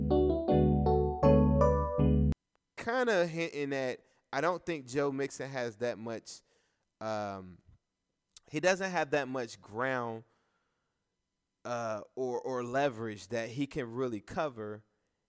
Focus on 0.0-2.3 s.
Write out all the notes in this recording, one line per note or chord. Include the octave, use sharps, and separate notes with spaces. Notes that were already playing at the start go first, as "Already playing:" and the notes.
Already playing: D2 D3 G#3 B3
D4 F#4
E4
D2 D3 G#3 B3 D4 F#4
F#4 A4
D2 D3 G#3 B3 A4 C#5
B4 D5
D2 D3 G#3 B3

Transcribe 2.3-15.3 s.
kind of hinting at I don't think Joe Mixon has that much. Um, he doesn't have that much ground uh, or or leverage that he can really cover